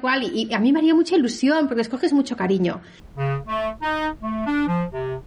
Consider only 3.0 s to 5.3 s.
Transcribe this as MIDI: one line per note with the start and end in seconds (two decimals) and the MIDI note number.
3.17 3.37 49
3.47 3.69 57
3.82 4.08 63
4.22 4.45 57
4.46 4.64 62
4.67 4.84 53
4.93 5.15 48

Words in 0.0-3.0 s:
cual. Y, a mí me haría mucha ilusión porque escoges mucho cariño.